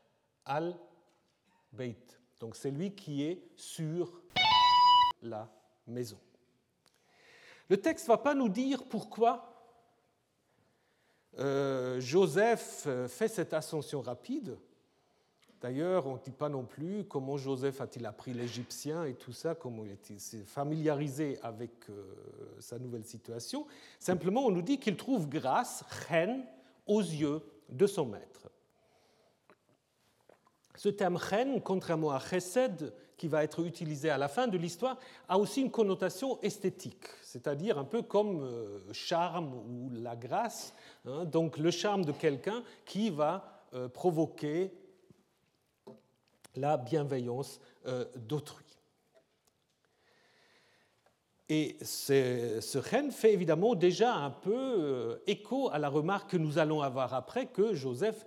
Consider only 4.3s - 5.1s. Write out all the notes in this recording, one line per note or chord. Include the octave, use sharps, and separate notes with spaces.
F#5
A5
B5